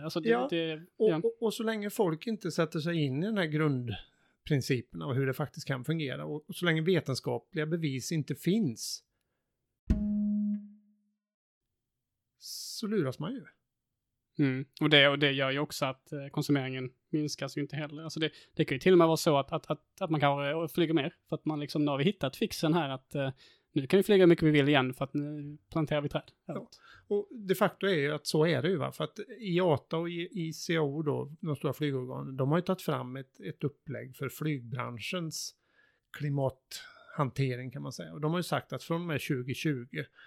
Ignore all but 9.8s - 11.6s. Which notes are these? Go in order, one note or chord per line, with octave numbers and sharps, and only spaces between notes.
G#3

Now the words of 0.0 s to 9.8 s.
Alltså det, Ja, det, Och, ja. och, och så länge folk inte sätter sig in i den här grundprincipen av hur det faktiskt kan fungera och, och så länge vetenskapliga bevis inte finns